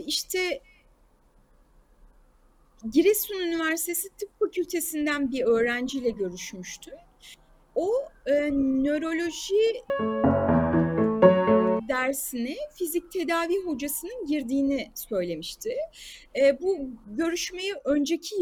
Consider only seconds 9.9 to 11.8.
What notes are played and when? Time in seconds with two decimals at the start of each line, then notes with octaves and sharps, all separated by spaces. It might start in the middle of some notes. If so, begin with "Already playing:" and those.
Already playing: C#5
9.99 A3
10.24 F#1
10.48 E2
10.73 E3
10.98 A3
11.22 F#3 C#5
11.47 A3